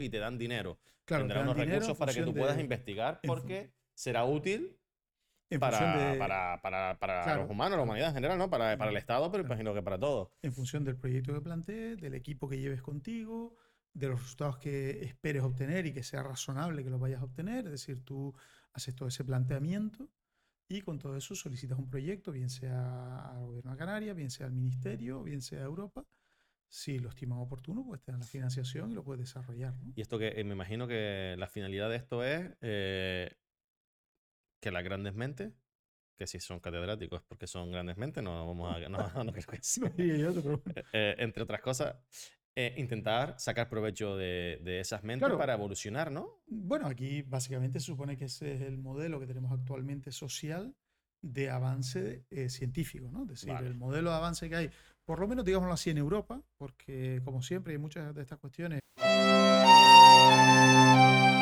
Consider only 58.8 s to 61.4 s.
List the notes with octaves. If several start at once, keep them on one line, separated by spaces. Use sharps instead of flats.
C3 G3 C4 E5
A#5
A5
G5